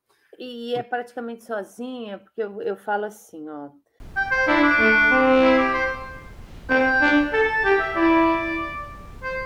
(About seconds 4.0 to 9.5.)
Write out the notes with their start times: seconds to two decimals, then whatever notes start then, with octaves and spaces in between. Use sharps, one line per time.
4.16 G5
4.32 C5
4.48 D4 E4
4.63 D4
4.79 A3
5.11 C4
5.43 E4
5.58 G4
5.74 C5
6.70 C4 G5
7.01 D4
7.33 A4 A5
7.49 A5
7.64 G4 G5
7.80 E5
7.96 E4 D5
9.23 C5